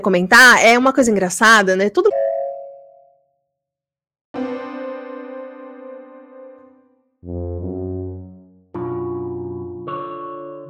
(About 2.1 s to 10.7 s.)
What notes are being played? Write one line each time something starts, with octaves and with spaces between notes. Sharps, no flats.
C#5 E5 F5
B3 C4 D4
F2
F#2
F#2 B2 D4 F4
D3 C#5